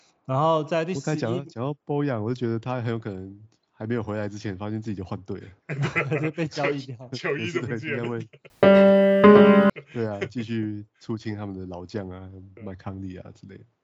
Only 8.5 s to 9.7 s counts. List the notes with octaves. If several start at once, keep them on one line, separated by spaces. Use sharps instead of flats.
G3
G#3
G3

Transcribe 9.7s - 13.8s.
对啊，继续出清他们的老将啊，麦康利啊之类的。